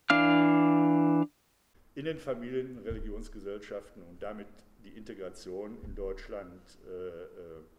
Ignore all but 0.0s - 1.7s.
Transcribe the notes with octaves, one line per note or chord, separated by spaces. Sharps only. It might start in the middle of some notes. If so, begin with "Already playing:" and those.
E3 D4 F5 F6